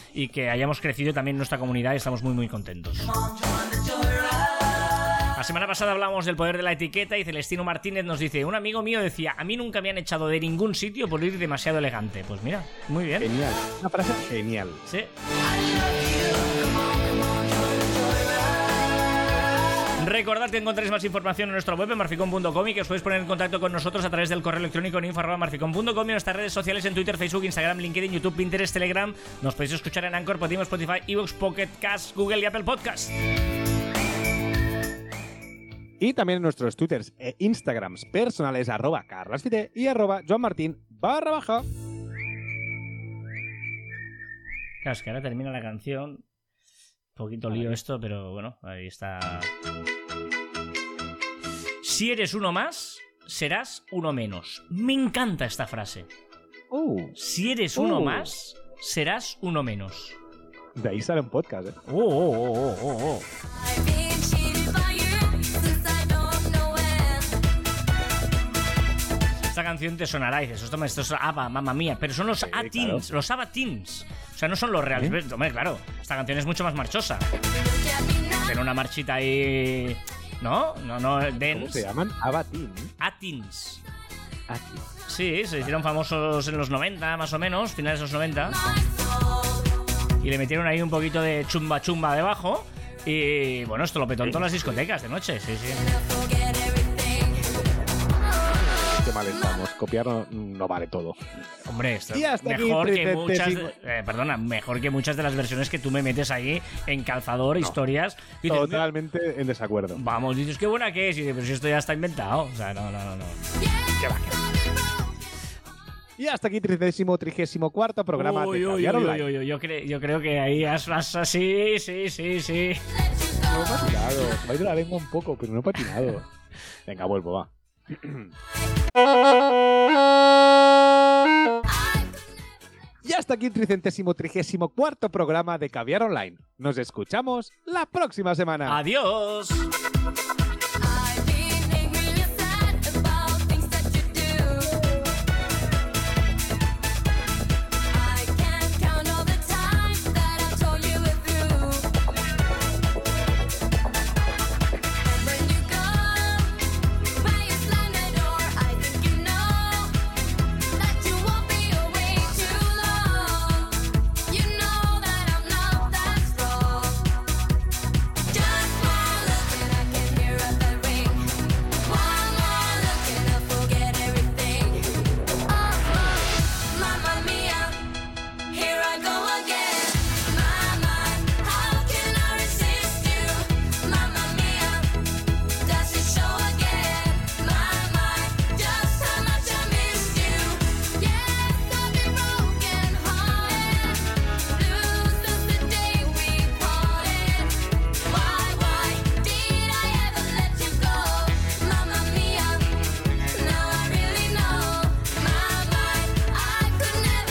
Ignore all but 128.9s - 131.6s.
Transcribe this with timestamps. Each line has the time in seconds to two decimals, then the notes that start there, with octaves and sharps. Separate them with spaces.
128.96 B3
129.05 C#4
129.14 B3
129.23 C#4
129.32 B3
129.40 C#4
129.49 B3
129.88 D#4
129.94 C#4
131.25 D#4
131.46 A#3